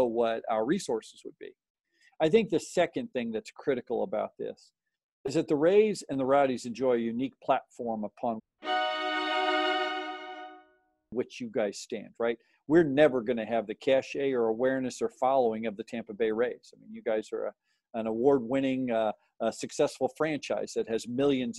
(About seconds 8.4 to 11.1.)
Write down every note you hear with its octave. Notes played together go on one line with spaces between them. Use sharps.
D#4 F#4 F#5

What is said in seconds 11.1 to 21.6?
which you guys stand, right? We're never going to have the cachet or awareness or following of the Tampa Bay Rays. I mean, you guys are a, an award winning, uh, successful franchise that has millions